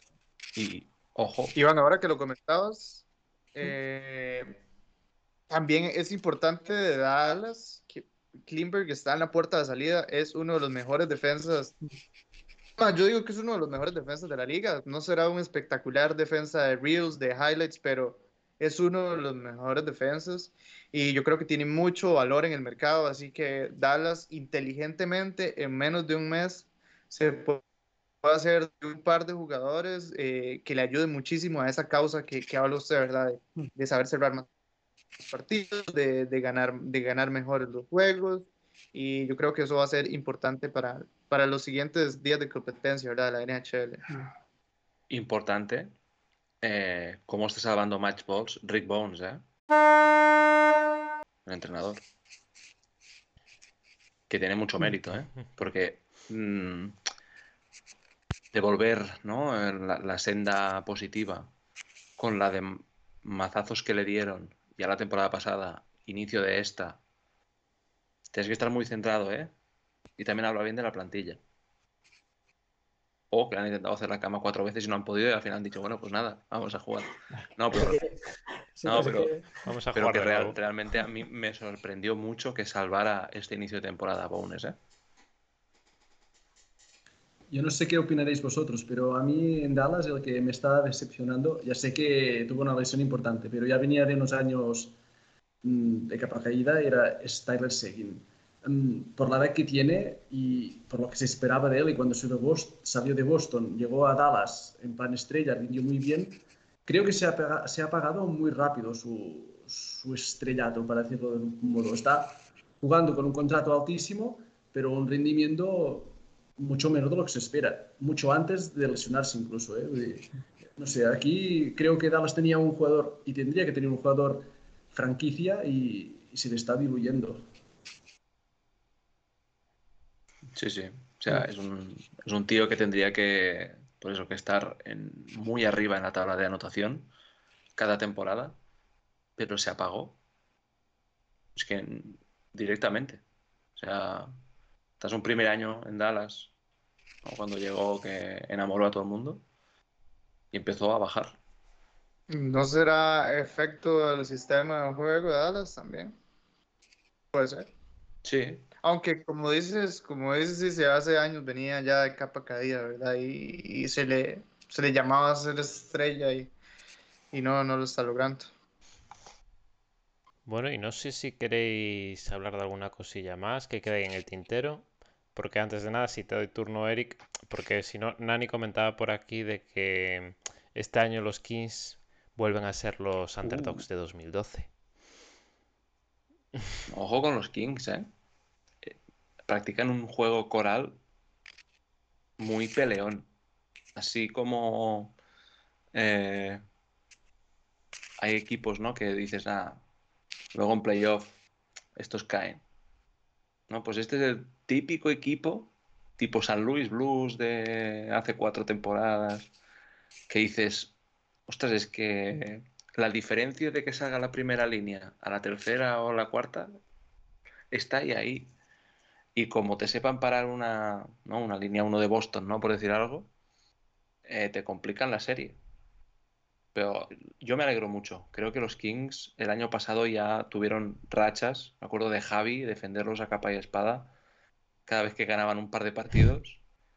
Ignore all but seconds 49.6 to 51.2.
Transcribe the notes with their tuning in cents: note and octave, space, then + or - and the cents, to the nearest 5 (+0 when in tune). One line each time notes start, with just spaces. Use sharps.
D#4 -45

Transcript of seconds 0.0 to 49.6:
Y ojo. Iván, ahora que lo comentabas, eh, también es importante de Dallas que Klimberg está en la puerta de salida, es uno de los mejores defensas. yo digo que es uno de los mejores defensas de la liga. No será un espectacular defensa de reels, de highlights, pero es uno de los mejores defensas y yo creo que tiene mucho valor en el mercado, así que Dallas inteligentemente en menos de un mes se puede hacer un par de jugadores eh, que le ayuden muchísimo a esa causa que, que habla usted, ¿verdad? De, saber cerrar más partidos, de, de, ganar, de ganar mejor los juegos y yo creo que eso va a ser importante para, para los siguientes días de competencia, ¿verdad? De la NHL. Importante. Eh, ¿Cómo está salvando Matchbox Rick Bones, eh?